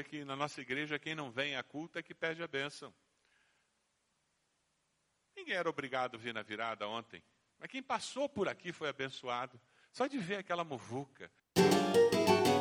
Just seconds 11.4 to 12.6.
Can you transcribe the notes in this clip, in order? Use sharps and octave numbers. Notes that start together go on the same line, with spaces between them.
E2 D3 F#3 G4 G#4 A5
F#2 G3 F4 D5 G#5
A#4
E4 G#4
F#4 G5 A5
C#3 B3 G#4 F#5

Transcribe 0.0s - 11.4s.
que na nossa igreja quem não vem à culto é que perde a bênção. Ninguém era obrigado a vir na virada ontem, mas quem passou por aqui foi abençoado. Só de ver aquela muvuca,